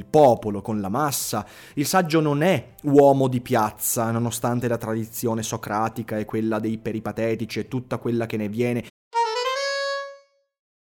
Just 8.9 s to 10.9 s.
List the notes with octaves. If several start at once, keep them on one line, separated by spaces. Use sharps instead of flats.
A#4
A4
B4
C5
C#5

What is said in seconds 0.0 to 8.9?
popolo, con la massa. Il saggio non è uomo di piazza, nonostante la tradizione socratica e quella dei peripatetici e tutta quella che ne viene,